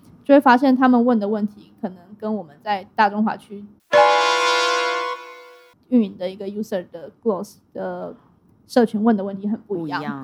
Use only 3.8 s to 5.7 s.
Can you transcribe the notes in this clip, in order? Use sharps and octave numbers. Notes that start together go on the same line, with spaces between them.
D4 E4 F4 B4 D5 G#5 C6 C#6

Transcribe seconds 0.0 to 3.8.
就会发现他们问的问题可能跟我们在大中华区